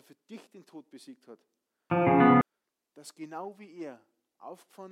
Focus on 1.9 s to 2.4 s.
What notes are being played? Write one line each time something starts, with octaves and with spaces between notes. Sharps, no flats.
F3
C#3
B3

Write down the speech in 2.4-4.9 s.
dass genau wie er aufgefahren